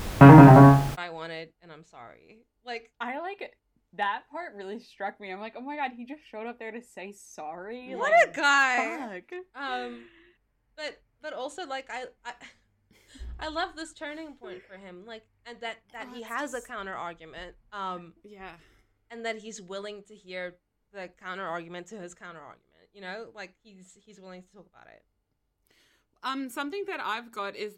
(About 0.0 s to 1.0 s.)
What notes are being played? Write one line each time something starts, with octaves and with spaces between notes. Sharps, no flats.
C#3
D#3
C#3
C3
C#3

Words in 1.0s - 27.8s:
I wanted, and I'm sorry. Like I like that part really struck me. I'm like, oh my god, he just showed up there to say sorry. what like, a guy. fuck. Um, but but also like I. I I love this turning point for him, like, and that that Oh, he has a counter argument, um, Yeah. and that he's willing to hear the counter argument to his counter argument. You know, like he's he's willing to talk about it. Um, something that I've got is